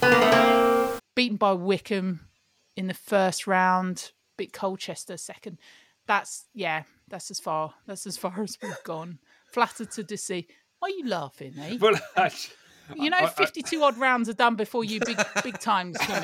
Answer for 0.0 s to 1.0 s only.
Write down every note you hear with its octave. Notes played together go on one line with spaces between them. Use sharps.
B3
A#3
A3 B3
A#3 C4